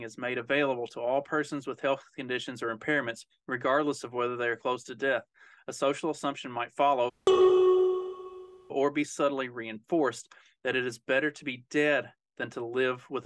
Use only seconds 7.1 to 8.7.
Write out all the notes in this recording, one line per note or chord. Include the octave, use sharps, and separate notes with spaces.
F#4